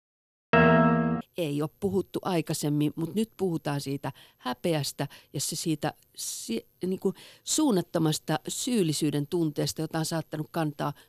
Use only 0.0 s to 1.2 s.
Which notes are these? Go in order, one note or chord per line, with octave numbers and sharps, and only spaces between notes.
E2 A#3 E5 A#5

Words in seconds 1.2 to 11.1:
Ei ole puhuttu aikaisemmin, mutta nyt puhutaan siitä häpeästä ja se siitä si, niin kuin suunnattomasta syyllisyyden tunteesta, jota on saattanut kantaa